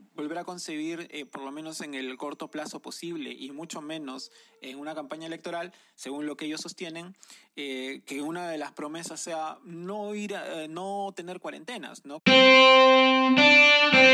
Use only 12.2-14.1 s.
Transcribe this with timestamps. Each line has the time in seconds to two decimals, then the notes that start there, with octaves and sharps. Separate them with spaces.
12.27 C4
13.38 D4
13.94 C4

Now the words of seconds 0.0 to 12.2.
volver a concebir, eh, por lo menos en el corto plazo posible, y mucho menos en una campaña electoral, según lo que ellos sostienen, eh, que una de las promesas sea no ir, eh, no tener cuarentenas, ¿no?